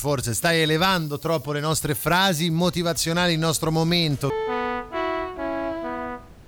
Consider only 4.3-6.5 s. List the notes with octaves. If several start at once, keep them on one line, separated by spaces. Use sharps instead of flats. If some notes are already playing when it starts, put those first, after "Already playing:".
Already playing: A4
B3
E4 F#4
C#4 E4
B3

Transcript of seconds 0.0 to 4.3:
forse. Stai elevando troppo le nostre frasi motivazionali, il nostro momento